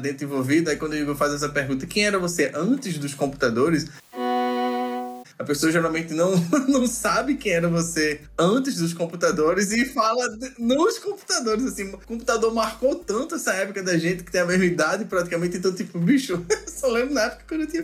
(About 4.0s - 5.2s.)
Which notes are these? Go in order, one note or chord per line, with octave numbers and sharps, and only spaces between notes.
B3 F#4